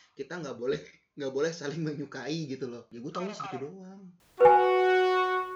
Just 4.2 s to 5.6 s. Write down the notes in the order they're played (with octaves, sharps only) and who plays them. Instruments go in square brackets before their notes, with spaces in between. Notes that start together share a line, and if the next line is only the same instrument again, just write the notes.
[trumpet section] F#4 [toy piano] B4 G#5